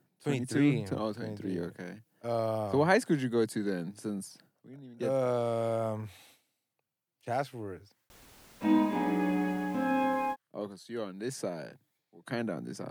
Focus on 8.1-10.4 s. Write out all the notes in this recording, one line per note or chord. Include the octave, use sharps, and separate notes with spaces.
G#3 B3 D#4 A5
F#3 D4 G#4
C4 C5 G#5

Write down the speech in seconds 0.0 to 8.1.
23. 22? Oh, 23, Okay. Uh, so what high school did you go to then? Since we didn't even get. um, Chatsworth.